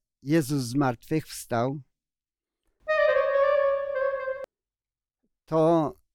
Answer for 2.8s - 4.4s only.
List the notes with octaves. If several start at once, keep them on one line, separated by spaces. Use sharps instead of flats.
D#5
D5
C5
C#5
C#5
D5
C#5
C5
C#5
C5